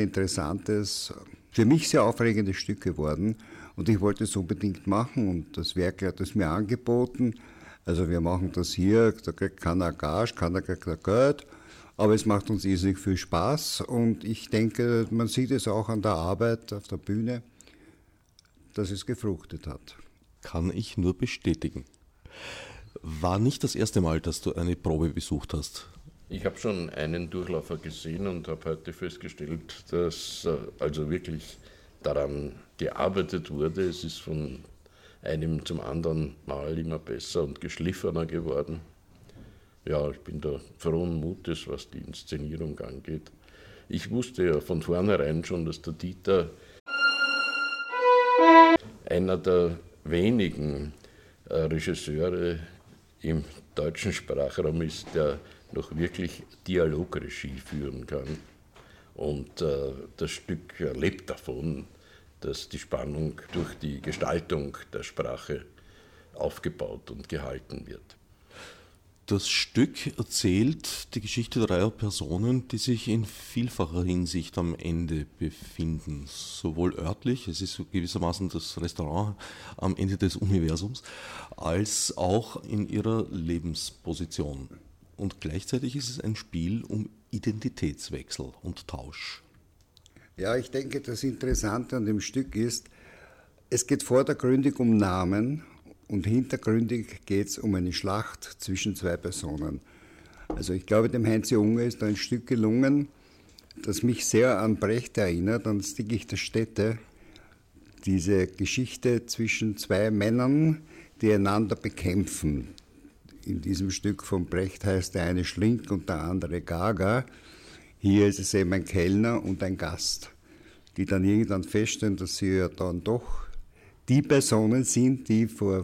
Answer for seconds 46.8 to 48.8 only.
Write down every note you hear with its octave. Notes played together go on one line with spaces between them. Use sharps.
F6
B4
E4